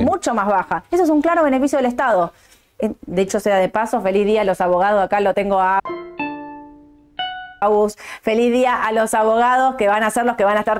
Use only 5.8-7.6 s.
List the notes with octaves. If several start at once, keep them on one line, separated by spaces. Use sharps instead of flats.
F4 E5 C6
D4 A5
F#5